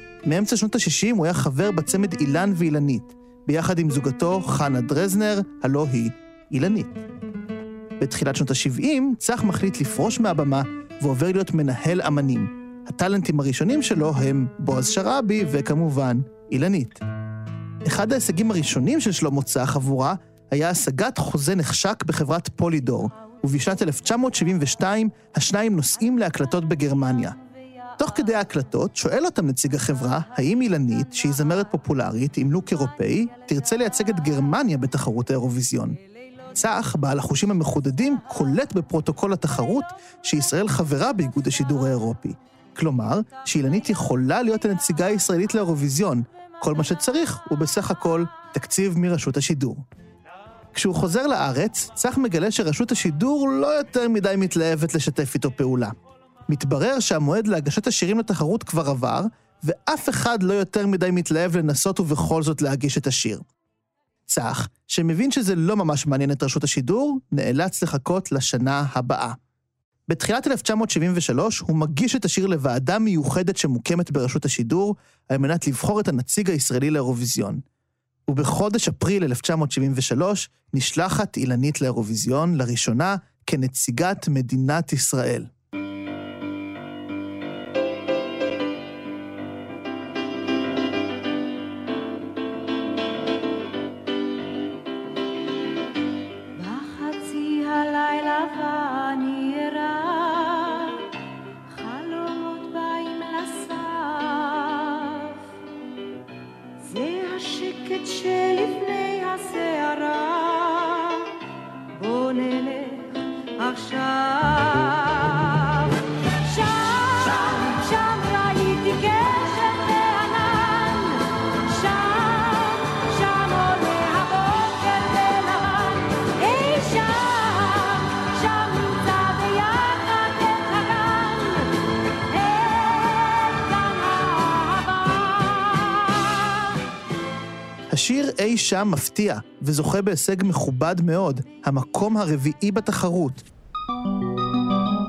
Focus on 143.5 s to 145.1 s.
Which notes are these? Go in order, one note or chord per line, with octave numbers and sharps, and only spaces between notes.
D#6
B3 D6
G3
B2
B2 D#6
B3 D#6
G3 D6
G#3 D#6